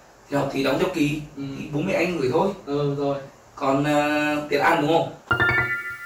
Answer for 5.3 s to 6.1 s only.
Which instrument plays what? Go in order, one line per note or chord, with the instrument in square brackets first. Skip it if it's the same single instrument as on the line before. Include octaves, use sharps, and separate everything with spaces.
[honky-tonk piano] F6
A6
C#7
B6